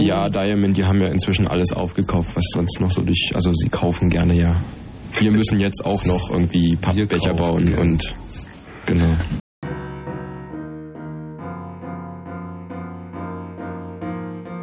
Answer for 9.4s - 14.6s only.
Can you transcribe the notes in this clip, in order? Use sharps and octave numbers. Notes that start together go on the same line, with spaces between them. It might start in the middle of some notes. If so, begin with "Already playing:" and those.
C#2 B2 F#3 B3 D#4
C#2 B2 F#3 B3 D#4
D#2 D#3 A#3 D#4
D#2 D#3 A#3 D#4
F#2 C#3 F3 B3
F#2 C#3 F3 B3
F#2 F3 B3
F#2 F3 B3
F#2 F3 A#3 D#4
F#2 F3 A#3 D#4
G#2 F3 A#3
F3 A#3